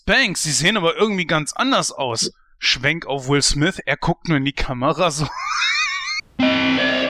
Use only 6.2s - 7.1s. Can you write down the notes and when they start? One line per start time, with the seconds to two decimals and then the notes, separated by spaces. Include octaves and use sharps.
6.40 C4 D#5
6.77 C5 D5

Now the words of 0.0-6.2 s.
Banks, Sie sehen aber irgendwie ganz anders aus. Schwenk auf Will Smith, er guckt nur in die Kamera so.